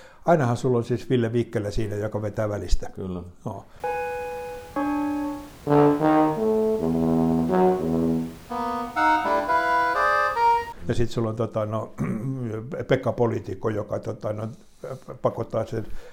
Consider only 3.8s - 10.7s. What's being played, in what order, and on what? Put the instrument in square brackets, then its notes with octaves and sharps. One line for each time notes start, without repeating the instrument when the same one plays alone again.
[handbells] B4 G#5
D4 C#5 G#5 C#6
[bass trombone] D3
D#3
A3
E2
F#3
E2
[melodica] A#3 B3
D#4 F5 F#5 E6
G3 A3 D4 E4
E4 B4 F5
G#4 C5 D5
A#4 A#5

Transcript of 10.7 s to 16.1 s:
Ja sitten sulla on tota, no, Pekka Poliitikko, joka tota, no, pakottaa sen